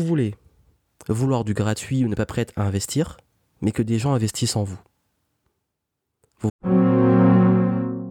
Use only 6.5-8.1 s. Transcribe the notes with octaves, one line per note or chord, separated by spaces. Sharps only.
A#2 F#3 A#3 C4